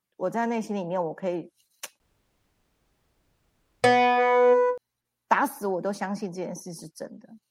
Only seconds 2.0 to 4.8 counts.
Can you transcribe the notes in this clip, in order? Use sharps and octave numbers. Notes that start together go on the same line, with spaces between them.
B3
B4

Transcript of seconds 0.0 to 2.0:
我在内心里面，我可以